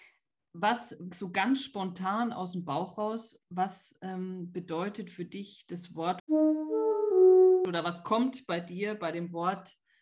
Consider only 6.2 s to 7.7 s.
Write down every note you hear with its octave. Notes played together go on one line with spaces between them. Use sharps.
D#4
A4
G#4
F#4